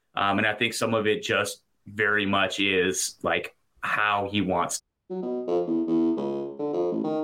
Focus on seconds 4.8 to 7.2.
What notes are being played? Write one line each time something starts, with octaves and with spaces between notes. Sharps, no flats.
F#3
B2
F2
E2
E2
C#2
D3
F2
A1
D#3